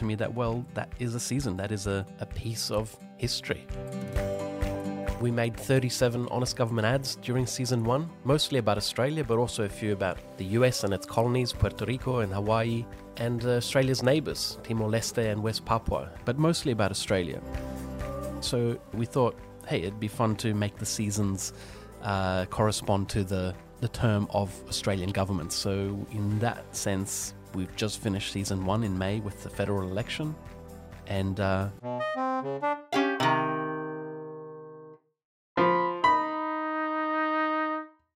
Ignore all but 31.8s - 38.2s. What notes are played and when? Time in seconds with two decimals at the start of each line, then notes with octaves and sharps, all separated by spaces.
31.83 B2
31.99 D#5
32.16 C4
32.43 C#3
32.62 D4
32.92 C#4 G4 F5
33.20 C3 D#3
35.57 F3 B5
36.04 D#4 B5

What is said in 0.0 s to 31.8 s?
me that, well, that is a season, that is a, a piece of history. We made 37 Honest Government ads during season one, mostly about Australia, but also a few about the US and its colonies, Puerto Rico and Hawaii, and uh, Australia's neighbours, Timor Leste and West Papua, but mostly about Australia. So we thought, hey, it'd be fun to make the seasons uh, correspond to the, the term of Australian government. So, in that sense, we've just finished season one in May with the federal election. And uh,